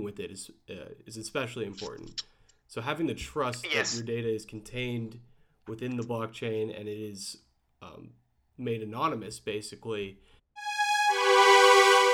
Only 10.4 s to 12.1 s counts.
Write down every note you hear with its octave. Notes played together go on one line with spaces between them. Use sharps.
G#5
G4 B4 B5 C#6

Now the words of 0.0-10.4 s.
with it is uh, is especially important. So having the trust yes. that your data is contained within the blockchain and it is um, made anonymous, basically,